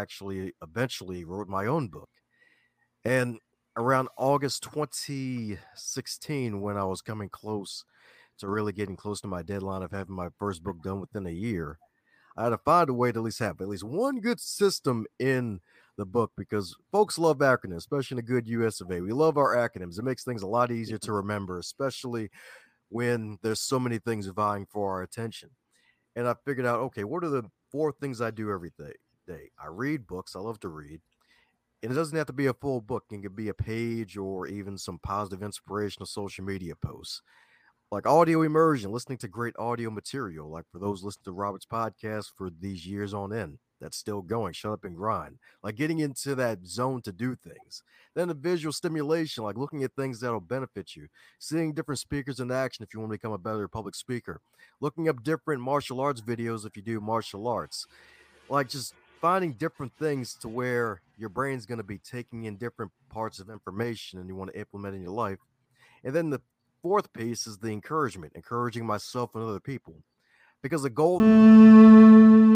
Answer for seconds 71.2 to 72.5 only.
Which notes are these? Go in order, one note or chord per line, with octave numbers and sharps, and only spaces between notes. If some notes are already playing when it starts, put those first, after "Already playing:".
Already playing: A3